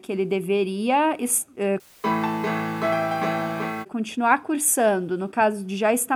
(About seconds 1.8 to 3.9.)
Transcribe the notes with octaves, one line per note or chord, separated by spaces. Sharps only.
A2 E3 A3 B5
A5
A2 E3 A3
A2 E3 A3 E5
G5
E5
G5
A2 E3 A3
A2 A3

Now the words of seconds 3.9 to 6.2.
continuar cursando, no caso de já estar